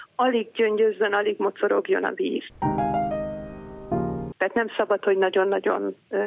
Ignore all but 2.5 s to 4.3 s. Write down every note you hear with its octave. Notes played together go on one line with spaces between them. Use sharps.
C#2 C3 D#3 G5 A#5
F5 G#5
F5
D#5
D#2 C#3 F3 A#3 F4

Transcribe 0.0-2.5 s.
alig gyöngyözzön, alig mocorogjon a víz.